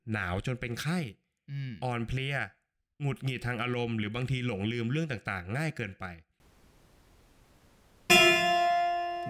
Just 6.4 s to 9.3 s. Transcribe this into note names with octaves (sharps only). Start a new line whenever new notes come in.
F4 E5 F5